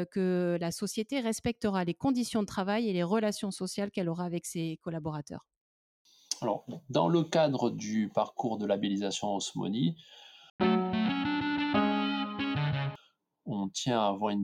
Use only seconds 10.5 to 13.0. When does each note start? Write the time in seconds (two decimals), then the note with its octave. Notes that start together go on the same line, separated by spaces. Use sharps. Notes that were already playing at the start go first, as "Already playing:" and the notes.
10.61 F#3 A3
10.93 A3
11.05 B3
11.09 C#4
11.25 D4
11.41 D4
11.58 D4
11.74 G#3 C#4
12.39 C#4
12.56 D3
12.72 C#3